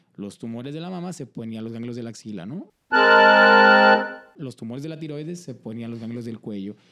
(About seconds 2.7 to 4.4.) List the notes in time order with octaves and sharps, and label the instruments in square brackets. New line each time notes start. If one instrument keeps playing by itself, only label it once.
[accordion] G#3 C4 A#4 A5 F#6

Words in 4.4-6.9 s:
Los tumores de la tiroides se pueden a los ganglios del cuello.